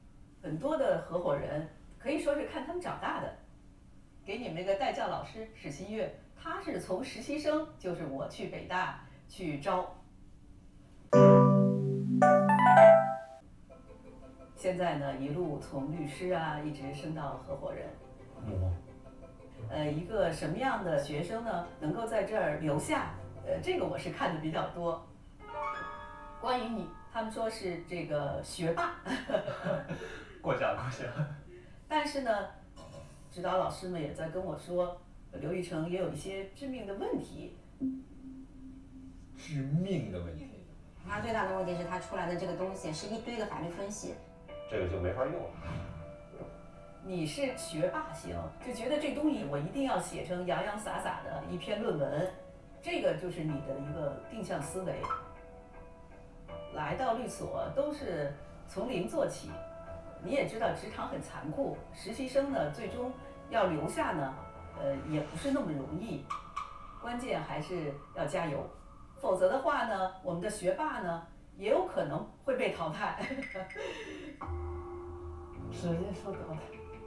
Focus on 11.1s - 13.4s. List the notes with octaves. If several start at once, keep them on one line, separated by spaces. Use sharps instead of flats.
C#3 G3 B3 B4 D5
D5 F#5
A5
B5
F#5 A5
E5 G5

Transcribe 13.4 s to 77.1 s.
现在呢一路从律师啊一直升到合伙人。哦。呃，一个什么样的学生呢，能够在这儿留下？呃，这个我是看的比较多。关于你，他们说是这个学霸。过 奖过奖。但是呢，指导老师们也在跟我说，刘玉成也有一些致命的问题。致命的问题。他最大的问题是他出来的这个东西是一堆的法律分析。这个就没法用。你是学霸型，就觉得这东西我一定要写成洋洋洒洒的一篇论文，这个就是你的一个定向思维。来到律所都是从零做起，你也知道职场很残酷，实习生呢最终要留下呢，呃也不是那么容易，关键还是要加油，否则的话呢，我们的学霸呢也有可能会被淘汰。直接说淘汰。